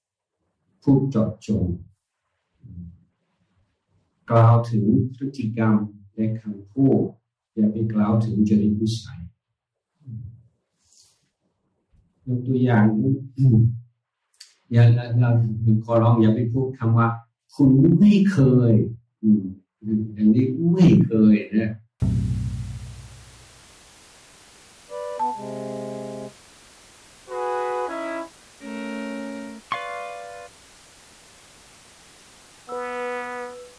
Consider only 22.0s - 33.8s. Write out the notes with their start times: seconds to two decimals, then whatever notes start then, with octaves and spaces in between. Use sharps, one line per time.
22.02 B1 F#2 A2 C3
24.90 B4 D5
25.19 B3 A5
25.36 C3 G#3
27.29 F#4 G#4 B4
27.88 C#4 D#4 E4
28.62 A3 C#4 A#4
29.72 B4 D5 F5 C6 C#6
32.69 B3 B4 E6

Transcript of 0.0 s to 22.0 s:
พูดจดจงกล่าวถึงพฤติกรรมและคำพูดอย่าไปกล่าวถึงจริตนิสัยยกตัวอย่างอย่าเราขอร้องอย่าไปพูดคำว่าคุณไม่เคยอืมอันนี้ไม่เคยนะ